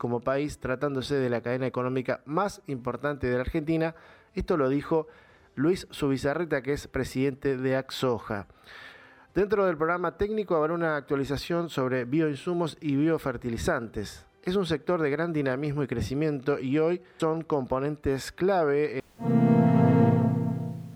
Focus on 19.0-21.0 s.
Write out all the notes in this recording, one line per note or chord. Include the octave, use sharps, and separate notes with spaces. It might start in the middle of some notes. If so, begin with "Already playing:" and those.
A2 C3 E3 A3 A#3